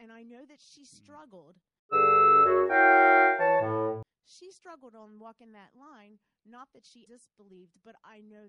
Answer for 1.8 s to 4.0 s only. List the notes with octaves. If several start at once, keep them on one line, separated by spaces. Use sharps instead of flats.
G2 D3 G#4 E6
F#2 F#4 G#4
E4 F#4 A#4 C#5 F5 G5
E3 C#5 A5
A2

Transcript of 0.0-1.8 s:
And I know that she hmm. struggled.